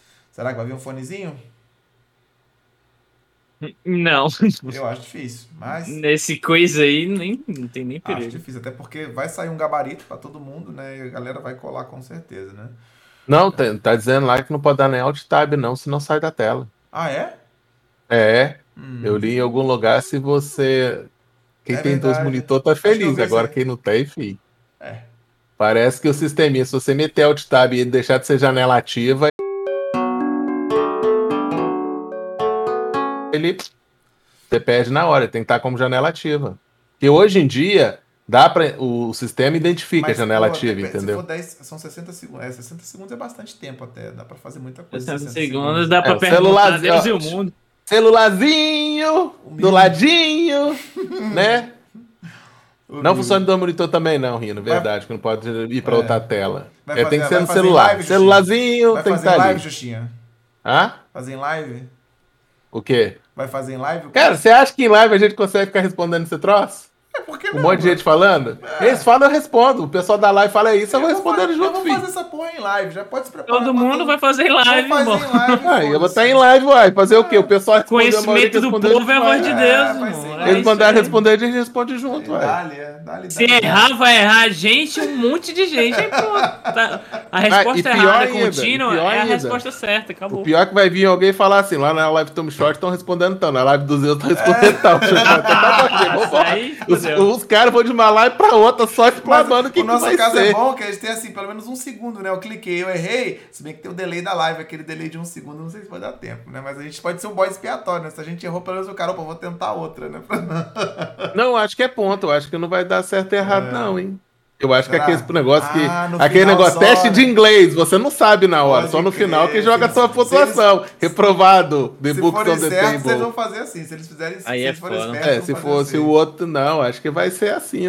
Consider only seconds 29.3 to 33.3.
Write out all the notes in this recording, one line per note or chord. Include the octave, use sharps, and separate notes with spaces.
G4
C#5
F#3 B3
D4
F#4
A3
G3 A4
A3 B3
G3 D4
E3
F#3 F#4
A4
C#5
A3 F#5
B3 F#4
C#4 A4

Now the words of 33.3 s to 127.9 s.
ele. Você perde na hora, tem que estar como janela ativa. Porque hoje em dia, dá para o sistema identifica Mas, a janela pô, ativa, entendeu? Se for 10, são 60 segundos. É, 60 segundos é bastante tempo até. Dá para fazer muita coisa. 60 segundos, segundos dá para é, perguntar Deus e o mundo. Celularzinho, do ladinho, né? Não funciona no monitor também, não, Rino. Verdade, que não pode ir para é. outra tela. Vai é, tem que ser no celular. Live, Celularzinho vai tem que estar live, ali. Justinha? Hã? Fazer em live? O quê? Vai fazer em live? Cara, você acha que em live a gente consegue ficar respondendo esse troço? É porque um não, monte de gente falando. É. Eles falam, eu respondo. O pessoal da live fala isso, eu, eu vou respondendo junto, Eu vou fazer essa porra em live, já pode se preparar. Todo mundo vai fazer em live, irmão. Fazer em live, ah, eu vou estar em live, uai. Fazer o quê? O pessoal respondeu Conhecimento do povo é a voz de Deus, é, Eles mandaram responder, a gente responde junto, uai. É, Se errar, vai errar a gente, um monte de gente. Aí, pô, tá. A ah, resposta ah, errada ainda, contínua é a resposta certa, acabou. O pior é que vai vir alguém falar assim, lá na live Tom Short estão respondendo tal, na live dos outros estão respondendo tal. Os caras vão de uma live pra outra só explanando o que, o nosso que caso é ser. é bom que a gente tem assim, pelo menos um segundo, né? Eu cliquei, eu errei, se bem que tem o delay da live, aquele delay de um segundo, não sei se vai dar tempo, né? Mas a gente pode ser um boy expiatório, né? Se a gente errou, pelo menos o cara, opa, vou tentar outra, né? não, acho que é ponto, acho que não vai dar certo e errado, é. não, hein? Eu acho Será? que é aquele negócio que. Ah, aquele negócio, só... teste de inglês, você não sabe na hora, Pode só no crer. final que joga a sua pontuação. Eles, Reprovado. The se forem certos, eles vão fazer assim. Se eles fizerem Aí se é foda. É, se fosse assim. o outro, não. Acho que vai ser assim.